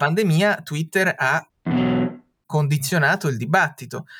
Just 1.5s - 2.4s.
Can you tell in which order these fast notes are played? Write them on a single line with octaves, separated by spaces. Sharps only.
E2 B2 F#3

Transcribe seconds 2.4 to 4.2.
condizionato il dibattito